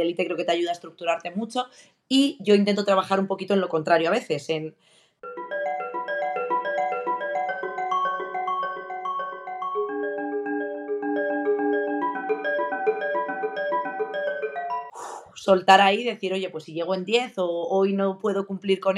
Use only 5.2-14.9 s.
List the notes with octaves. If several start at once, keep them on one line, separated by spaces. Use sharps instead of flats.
B4
F4
D5
F#5
B4
F4
D5
F#5
B4
F4
D5
F#5
B4
F4
D5
F#5
C#5
F#4
F#5
C#6
C#5
F#4
F#5
C#6
C#5
F#4
F#5
C#6
C#5
F#4
F#5
C#6
G#4
D4
D5
D4
G#4
D4
D5
D4
G#4
D4
D5
D4
G#4
D4
D5
D4
F4
C#4
A4
D5
F4
C#4
A4
D5
F4
C#4
A4
D5
F4
C#4
A4
D5
C#5
A4
F5
B5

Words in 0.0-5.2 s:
élite creo que te ayuda a estructurarte mucho. Y yo intento trabajar un poquito en lo contrario a veces, en